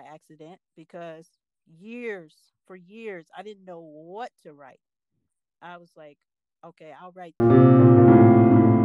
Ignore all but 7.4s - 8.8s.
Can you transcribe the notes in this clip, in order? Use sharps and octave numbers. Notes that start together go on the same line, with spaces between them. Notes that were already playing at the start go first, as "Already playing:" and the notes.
Already playing: A#2
C3
A#2
A#2
A2
A2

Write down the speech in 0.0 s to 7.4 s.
accident because years for years i didn't know what to write. I was like okay i'll write